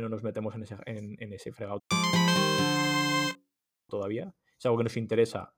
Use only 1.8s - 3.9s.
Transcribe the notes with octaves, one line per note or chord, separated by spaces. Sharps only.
F3 G#3 D6
C6
F3 G#3 B5
C5 C6
D#3 G3
D3 F3